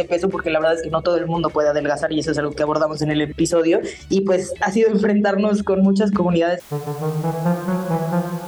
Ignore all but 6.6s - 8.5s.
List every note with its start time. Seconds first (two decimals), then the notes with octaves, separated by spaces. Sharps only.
6.71 D3
6.86 D3
7.01 D#3
7.23 E3
7.45 F3
7.68 F#3
7.90 E3
8.12 F3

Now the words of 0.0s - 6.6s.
de peso porque la verdad es que no todo el mundo puede adelgazar y eso es algo que abordamos en el episodio y pues ha sido enfrentarnos con muchas comunidades